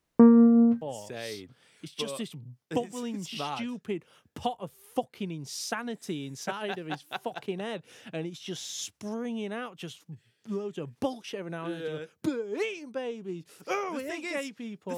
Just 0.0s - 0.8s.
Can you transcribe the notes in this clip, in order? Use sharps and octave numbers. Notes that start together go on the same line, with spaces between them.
A#3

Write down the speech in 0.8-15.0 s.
thoughts. Insane. It's just this bubbling, it's mad. stupid pot of fucking insanity inside of his fucking head, and it's just springing out just loads of bullshit every now and then. Yeah. Eating babies, oh, The thing is- gay people.